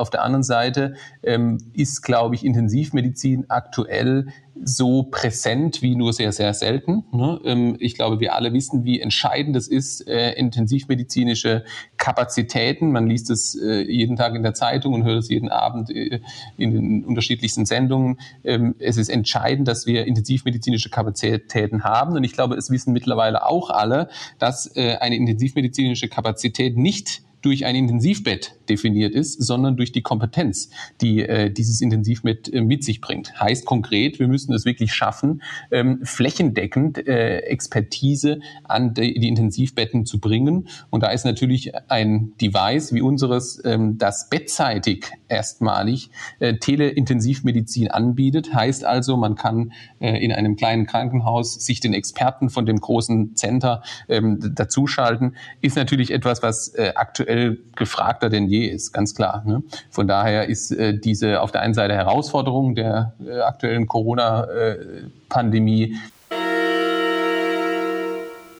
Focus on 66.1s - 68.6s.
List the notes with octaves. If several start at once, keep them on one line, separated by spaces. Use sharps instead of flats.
F#3 E4 F4 A#4